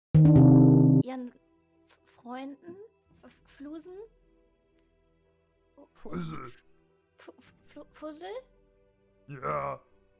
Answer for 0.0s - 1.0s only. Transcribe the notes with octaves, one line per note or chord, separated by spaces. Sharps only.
D#3
D4
C3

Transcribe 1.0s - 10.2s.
Ihren F Freunden? F Flusen? Fussel. F F Fussel? Ja.